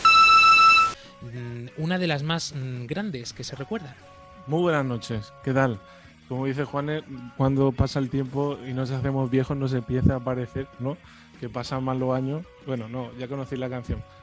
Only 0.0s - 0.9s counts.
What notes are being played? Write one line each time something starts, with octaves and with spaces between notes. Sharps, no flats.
E6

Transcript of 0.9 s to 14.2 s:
mm, una de las más mm, grandes que se recuerda. Muy buenas noches, ¿qué tal? Como dice Juan, cuando pasa el tiempo y nos hacemos viejos nos empieza a parecer, ¿no? Que pasan más los años. Bueno, no, ya conocí la canción.